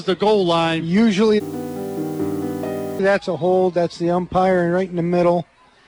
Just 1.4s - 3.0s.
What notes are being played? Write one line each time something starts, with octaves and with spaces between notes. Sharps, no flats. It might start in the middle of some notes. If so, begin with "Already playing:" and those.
Already playing: G2 D#3 G3 B3
B3
G3
D#3
G2
B3
G3 D#5